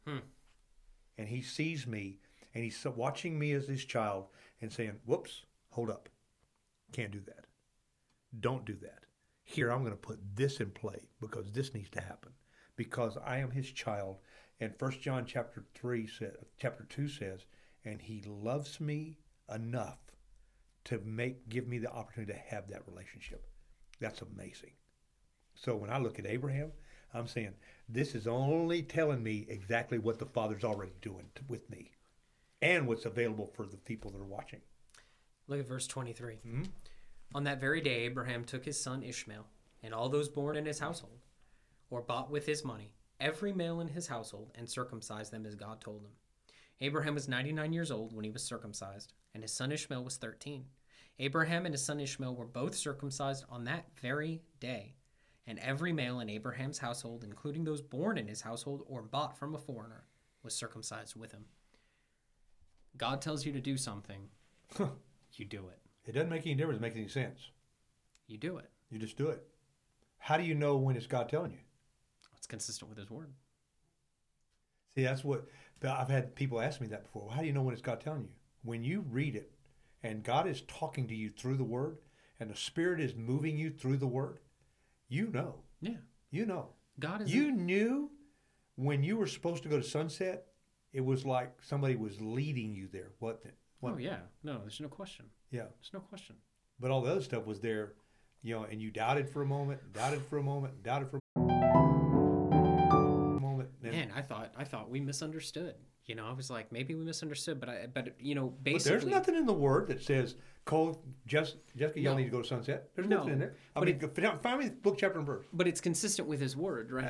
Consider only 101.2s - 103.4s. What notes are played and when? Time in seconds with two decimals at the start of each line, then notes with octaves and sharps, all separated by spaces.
101.36 E2 B2 F#3
101.49 G5
101.62 E5
101.71 A5
101.74 D2 C3 E3 B5
102.13 G2 D3 F#3
102.52 E2 D3 F#3 G5
102.65 G5
102.78 G5
102.90 G2 D3 F#3 D6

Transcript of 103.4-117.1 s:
moment. And, Man, I thought I thought we misunderstood. You know, I was like, maybe we misunderstood, but I, but you know, but basically, there's nothing in the word that says, Cole, just, Jessica, y'all No. need to go to sunset. There's No. nothing in there. I But mean, go- find me the book, chapter, and verse. But it's consistent with His word, right?